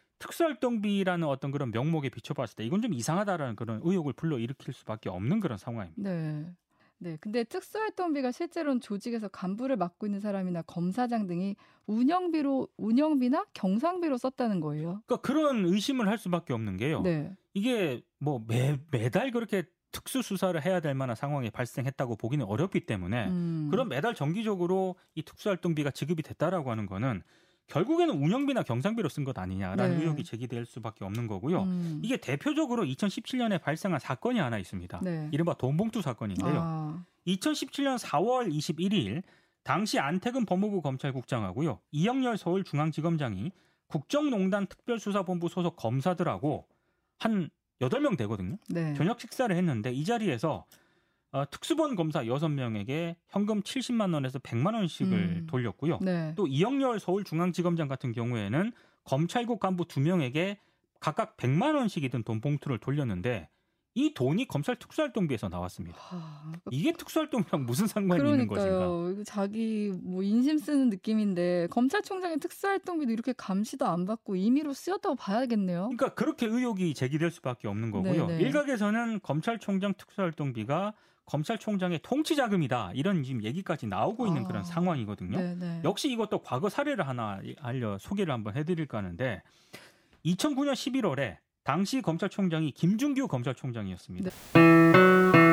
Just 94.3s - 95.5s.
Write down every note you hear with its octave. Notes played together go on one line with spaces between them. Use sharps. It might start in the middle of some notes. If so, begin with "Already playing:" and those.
E3
F#3
E3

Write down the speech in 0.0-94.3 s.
특수활동비라는 어떤 그런 명목에 비춰봤을 때 이건 좀 이상하다라는 그런 의혹을 불러일으킬 수밖에 없는 그런 상황입니다. 네. 네. 근데 특수활동비가 실제로는 조직에서 간부를 맡고 있는 사람이나 검사장 등이 운영비로 운영비나 경상비로 썼다는 거예요. 그러니까 그런 의심을 할 수밖에 없는 게요. 네. 이게 뭐 매, 매달 그렇게 특수 수사를 해야 될 만한 상황이 발생했다고 보기는 어렵기 때문에 음. 그럼 매달 정기적으로 이 특수활동비가 지급이 됐다라고 하는 거는 결국에는 운영비나 경상비로 쓴 것 아니냐라는 네. 의혹이 제기될 수밖에 없는 거고요. 음. 이게 대표적으로 2017년에 발생한 사건이 하나 있습니다. 네. 이른바 돈봉투 사건인데요. 아. 2017년 4월 21일 당시 안태근 법무부 검찰국장하고요. 이영렬 서울중앙지검장이 국정농단 특별수사본부 소속 검사들하고 한 8명 되거든요. 네. 저녁 식사를 했는데 이 자리에서 어, 특수본 검사 6명에게 현금 70만 원에서 100만 원씩을 음. 돌렸고요. 네. 또 이영렬 서울중앙지검장 같은 경우에는 검찰국 간부 2명에게 각각 100만 원씩이 든 돈 봉투를 돌렸는데 이 돈이 검찰 특수활동비에서 나왔습니다. 아, 이게 특수활동이랑 무슨 상관이 있는 것인가? 그러니까요. 자기 뭐 인심 쓰는 느낌인데 검찰총장의 특수활동비도 이렇게 감시도 안 받고 임의로 쓰였다고 봐야겠네요. 그러니까 그렇게 의혹이 제기될 수밖에 없는 거고요. 네네. 일각에서는 검찰총장 특수활동비가 검찰총장의 통치 자금이다 이런 지금 얘기까지 나오고 있는 아. 그런 상황이거든요. 네, 네. 역시 이것도 과거 사례를 하나 알려 소개를 한번 해드릴까 하는데 2009년 11월에 당시 검찰총장이 김준규 검찰총장이었습니다.